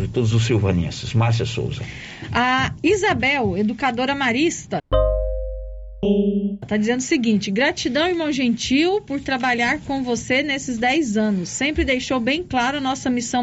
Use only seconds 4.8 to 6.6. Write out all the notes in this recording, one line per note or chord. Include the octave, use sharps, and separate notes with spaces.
G1 C5 D#5
G3 G#3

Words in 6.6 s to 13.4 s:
está dizendo o seguinte: gratidão, irmão gentil, por trabalhar com você nesses 10 anos. Sempre deixou bem claro a nossa missão